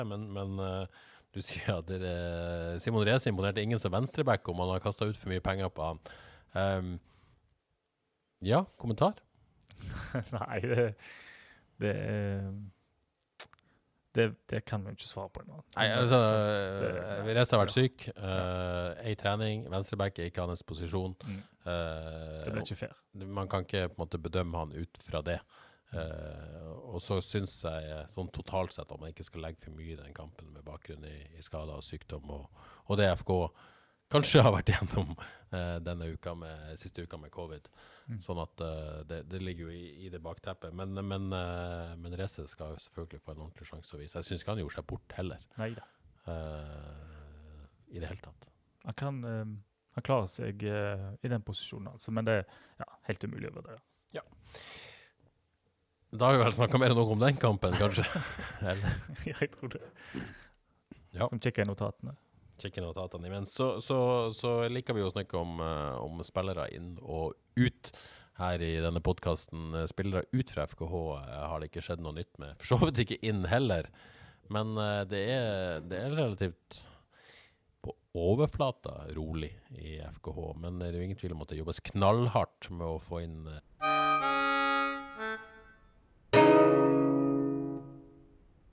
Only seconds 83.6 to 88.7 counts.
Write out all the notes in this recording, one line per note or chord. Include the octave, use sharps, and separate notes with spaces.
D3 D#5 G5
C#4 G#4
A3
C#3 E3 D#4